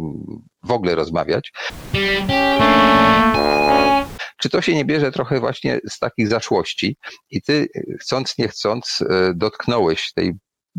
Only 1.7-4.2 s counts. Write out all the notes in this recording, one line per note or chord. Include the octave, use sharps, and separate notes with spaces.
G3
C#4 G4
A3 A#3 D4
D2 G#5
C#4